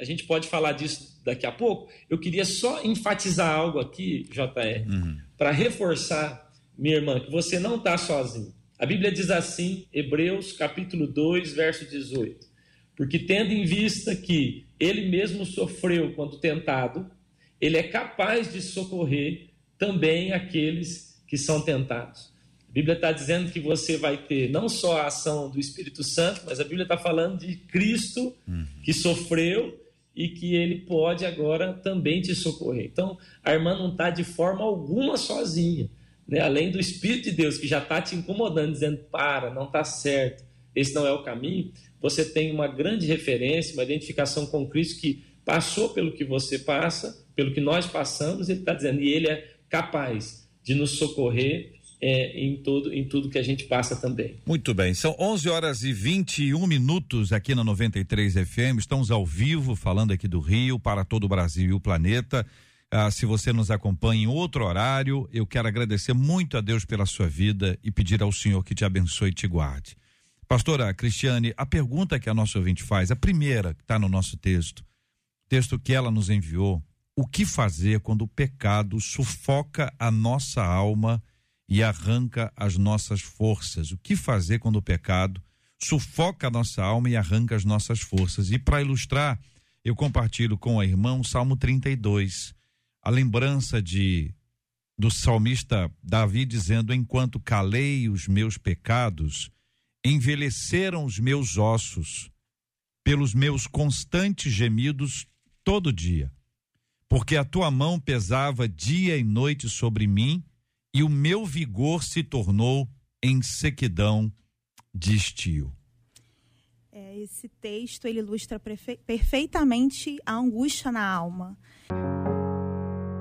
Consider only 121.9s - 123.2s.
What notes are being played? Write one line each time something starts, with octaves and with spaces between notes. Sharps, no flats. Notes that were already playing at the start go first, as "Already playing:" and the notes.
Already playing: F#2 F#4
C#3
F#2 G#4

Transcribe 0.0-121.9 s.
gente pode falar disso daqui a pouco. Eu queria só enfatizar algo aqui, JR, uhum. para reforçar, minha irmã, que você não está sozinho. A Bíblia diz assim, Hebreus capítulo 2, verso 18: Porque tendo em vista que ele mesmo sofreu quando tentado, ele é capaz de socorrer também aqueles que são tentados. A Bíblia está dizendo que você vai ter não só a ação do Espírito Santo, mas a Bíblia está falando de Cristo uhum. que sofreu e que ele pode agora também te socorrer. Então, a irmã não está de forma alguma sozinha. Né? Além do Espírito de Deus que já está te incomodando, dizendo: para, não está certo, esse não é o caminho. Você tem uma grande referência, uma identificação com Cristo que passou pelo que você passa, pelo que nós passamos, ele está dizendo, e ele é capaz de nos socorrer é, em, todo, em tudo que a gente passa também. Muito bem, são 11 horas e 21 minutos aqui na 93 FM. Estamos ao vivo falando aqui do Rio para todo o Brasil e o planeta. Ah, se você nos acompanha em outro horário, eu quero agradecer muito a Deus pela sua vida e pedir ao Senhor que te abençoe e te guarde. Pastora Cristiane, a pergunta que a nossa ouvinte faz, a primeira que está no nosso texto, texto que ela nos enviou, o que fazer quando o pecado sufoca a nossa alma e arranca as nossas forças. O que fazer quando o pecado sufoca a nossa alma e arranca as nossas forças? E para ilustrar, eu compartilho com a irmã o Salmo 32, a lembrança de do salmista Davi dizendo: Enquanto calei os meus pecados, envelheceram os meus ossos, pelos meus constantes gemidos todo dia. Porque a tua mão pesava dia e noite sobre mim, e o meu vigor se tornou em sequidão de estio. É, esse texto ele ilustra perfeitamente a angústia na alma.